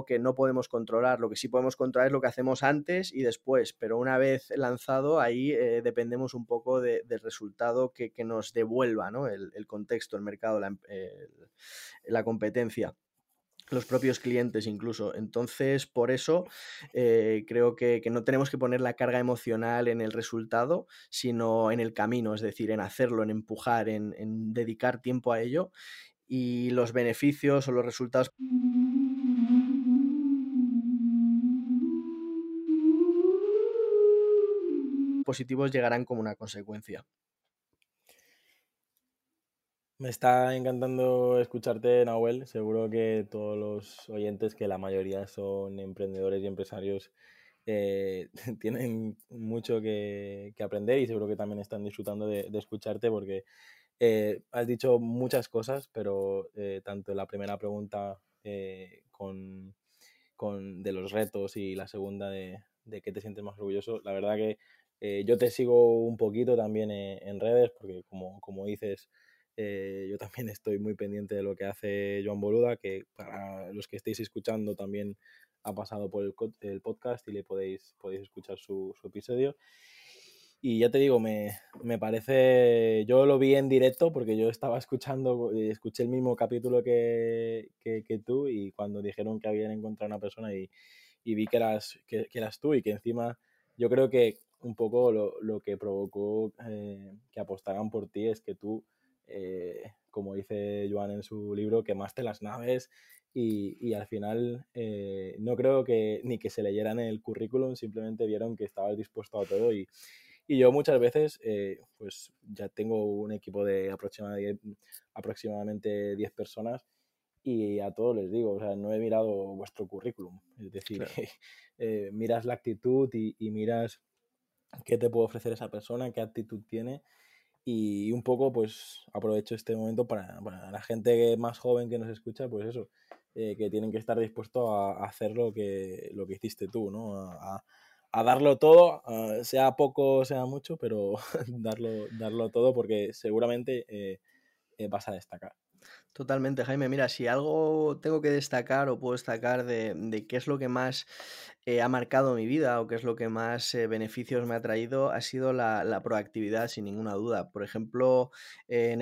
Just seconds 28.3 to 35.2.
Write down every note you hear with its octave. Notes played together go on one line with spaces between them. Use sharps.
C4
B3
B3
B3
C4
C#4
C4
C4
B3
A#3
B3
C4
C#4
B3
C#4
D4
C#4
C4
B3
A#3
B3
A#3
B3
C4
B3
E4
D#4
D#4
E4
F4
F4
F#4
G4
G#4
A4
A#4
A4
G#4
G4
F4
D4
C#4
C4
C#4